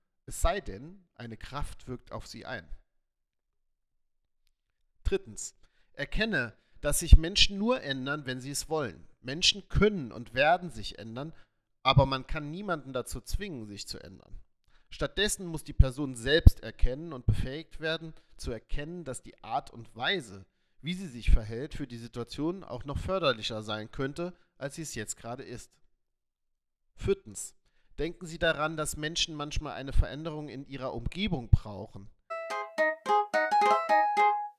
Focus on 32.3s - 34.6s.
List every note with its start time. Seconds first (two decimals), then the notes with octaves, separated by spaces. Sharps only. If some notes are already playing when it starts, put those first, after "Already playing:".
Already playing: E5
32.50 G#4 C5
32.78 D#4
33.06 G#4 C5
33.34 D#4 F#5
33.51 G#5
33.61 G#4 C5
33.71 E5
33.89 D#4 G#5
34.17 G#4 C5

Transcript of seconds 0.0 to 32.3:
Es sei denn, eine Kraft wirkt auf sie ein. Drittens. Erkenne, dass sich Menschen nur ändern, wenn sie es wollen. Menschen können und werden sich ändern, aber man kann niemanden dazu zwingen, sich zu ändern. Stattdessen muss die Person selbst erkennen und befähigt werden, zu erkennen, dass die Art und Weise, wie sie sich verhält, für die Situation auch noch förderlicher sein könnte, als sie es jetzt gerade ist. Viertens. Denken Sie daran, dass Menschen manchmal eine Veränderung in ihrer Umgebung brauchen,